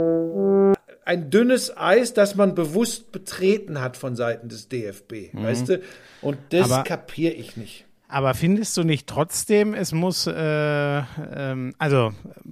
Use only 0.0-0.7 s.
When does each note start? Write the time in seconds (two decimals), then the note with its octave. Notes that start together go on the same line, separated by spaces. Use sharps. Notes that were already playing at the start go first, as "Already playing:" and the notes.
Already playing: E3
0.34 G3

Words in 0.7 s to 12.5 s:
ein dünnes Eis, das man bewusst betreten hat von Seiten des DFB, weißt du? Und das Aber- kapiere ich nicht. Aber findest du nicht trotzdem, es muss, äh, ähm, also